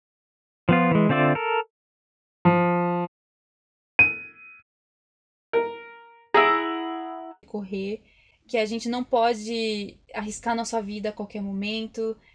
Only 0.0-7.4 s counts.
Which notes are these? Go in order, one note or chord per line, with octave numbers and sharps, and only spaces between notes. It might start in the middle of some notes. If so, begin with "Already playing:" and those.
F3 B3 F4
E3 G#3
D3 C4 F4 D5 E5
A4 A#4
F3
D#7
A#4
E4 G#4 F#5 A#5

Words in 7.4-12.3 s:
correr, que a gente não pode arriscar nossa vida a qualquer momento,